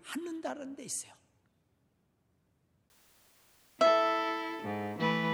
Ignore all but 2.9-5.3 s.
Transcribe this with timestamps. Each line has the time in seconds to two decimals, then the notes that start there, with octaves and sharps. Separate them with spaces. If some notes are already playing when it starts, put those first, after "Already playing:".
3.81 E4 A4 E5
4.63 G#2
4.99 E3 A3 B4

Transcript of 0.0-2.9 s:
않는다는 데 있어요.